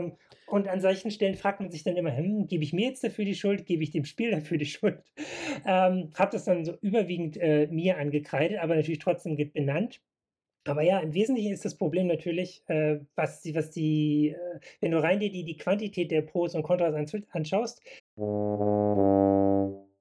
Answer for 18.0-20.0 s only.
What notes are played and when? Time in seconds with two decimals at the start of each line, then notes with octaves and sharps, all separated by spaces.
18.19 G#2
18.58 G#2
18.96 G2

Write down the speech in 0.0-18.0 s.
Ähm, und an solchen Stellen fragt man sich dann immer, hm, gebe ich mir jetzt dafür die Schuld, gebe ich dem Spiel dafür die Schuld? Ähm, hab das dann so überwiegend äh, mir angekreidet, aber natürlich trotzdem benannt. Aber ja, im Wesentlichen ist das Problem natürlich, äh, was die, was die, äh, wenn du rein dir die, die Quantität der Pros und Kontras anschaust,